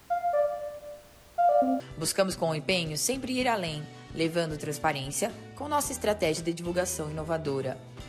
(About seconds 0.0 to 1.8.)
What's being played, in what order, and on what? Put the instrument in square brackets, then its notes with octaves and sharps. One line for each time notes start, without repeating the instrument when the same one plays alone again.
[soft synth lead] F5
D5
F5
D5
C4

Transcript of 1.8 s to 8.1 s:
buscamos com empenho sempre ir além, levando transparência com nossa estratégia de divulgação inovadora